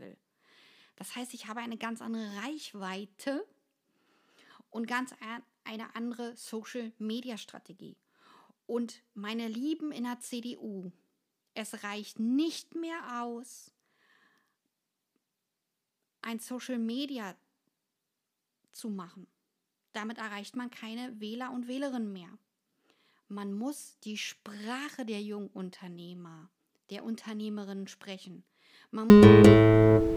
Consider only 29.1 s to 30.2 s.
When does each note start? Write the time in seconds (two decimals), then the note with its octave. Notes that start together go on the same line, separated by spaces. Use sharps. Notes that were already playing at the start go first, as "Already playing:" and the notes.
Already playing: G#3
29.23 A2
29.44 A2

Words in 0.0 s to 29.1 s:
will. Das heißt, ich habe eine ganz andere Reichweite und ganz eine andere Social-Media-Strategie. Und meine Lieben in der CDU, es reicht nicht mehr aus, ein Social-Media zu machen damit erreicht man keine Wähler und Wählerinnen mehr. Man muss die Sprache der Jungunternehmer, der Unternehmerinnen sprechen. Man